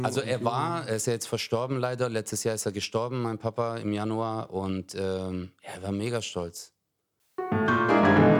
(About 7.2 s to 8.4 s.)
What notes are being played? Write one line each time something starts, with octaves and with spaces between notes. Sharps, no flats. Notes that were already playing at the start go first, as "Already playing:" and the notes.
F#4
A2
A#2 C#6 G6
G#3 A#3 D4 E4 G#4
G#1 G2 D#3 G3 G#6
B2 D3 E3 G#3 A3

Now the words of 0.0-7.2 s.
Also er war, er ist ja jetzt verstorben leider. Letztes Jahr ist er gestorben, mein Papa, im Januar. Und ähm, er war mega stolz.